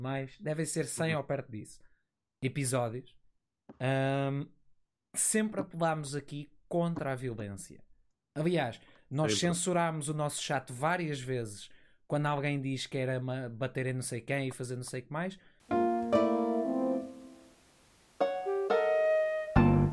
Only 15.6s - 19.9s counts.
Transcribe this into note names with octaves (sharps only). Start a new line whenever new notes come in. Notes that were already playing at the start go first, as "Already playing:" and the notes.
A#3 F4
A3 E4 D5
F3 B3 C4
C#5 F#5
G4
A4 A#4 D#5 F#5
G1 A#3 C4 F4 A5